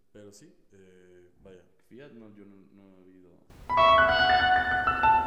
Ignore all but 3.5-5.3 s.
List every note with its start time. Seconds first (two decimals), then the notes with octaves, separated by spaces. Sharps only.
3.70 B5
3.77 E5 C#6
3.88 C#6
3.98 F#6
4.09 F#5 F#6
4.19 F#6
4.30 A6
4.40 F#6
4.56 A6
4.71 F#6
4.87 E6
5.03 A5